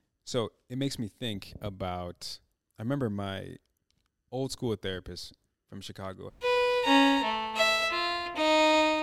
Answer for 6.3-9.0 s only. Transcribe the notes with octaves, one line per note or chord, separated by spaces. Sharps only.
B4
C#4 A#5
A3
E5
F4
D#4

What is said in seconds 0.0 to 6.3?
so it makes me think about. I remember my old school therapist from Chicago.